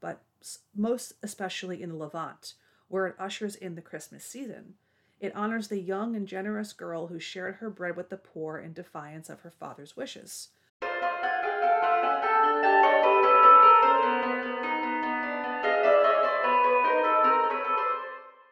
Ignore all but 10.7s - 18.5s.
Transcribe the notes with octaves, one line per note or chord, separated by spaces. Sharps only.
F4 C5 D5
F4 C5 D5
F4 F#5 G#5
G#4 F5 G5
A4 F5 G5
F4 E5 F#5
C#4 F#5 G#5
A4 G5 A5
D4 G5 A5
G4 G5 A5
D4 C#5 D#5
G4 A4 B4
C#4 A4 B4
C#4 A4 B4
A4 A#4
C#4 A#4 C5
B3
B3
B3
D#4
B3
B3
D4
B3
G#4 D#5 F5
E4 D5 E5
G#4 C#5 D#5
E4 C5 D5
B3 B4 C#5
B3 B4 C#5
D#4 A#4 C5
D#4 A4 B4
C4 A#4 C5
A4
B4 C#5
A4
C5 D5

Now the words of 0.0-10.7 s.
but most especially in Levant, where it ushers in the Christmas season. It honors the young and generous girl who shared her bread with the poor in defiance of her father's wishes.